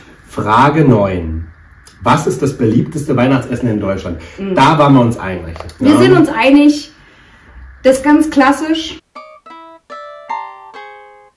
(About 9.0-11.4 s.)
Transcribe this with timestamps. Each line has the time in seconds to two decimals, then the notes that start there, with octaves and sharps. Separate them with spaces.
9.15 C#5 D#5 D6
9.46 E4 E5
9.90 D5 E5
10.29 G4 A5 A#5 C6
10.74 G#4 C5 C#6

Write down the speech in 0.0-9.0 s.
Frage 9. Was ist das beliebteste Weihnachtsessen in Deutschland? Da waren wir uns einig. Wir Ja. sind uns einig, das ist ganz klassisch.